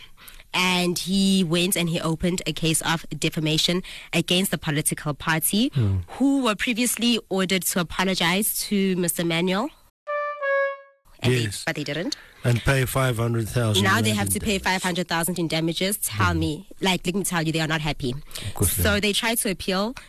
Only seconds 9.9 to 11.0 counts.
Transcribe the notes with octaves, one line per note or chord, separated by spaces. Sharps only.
D5
C#5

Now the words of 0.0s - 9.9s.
And he went and he opened a case of defamation against the political party hmm. who were previously ordered to apologize to Mr. Manuel.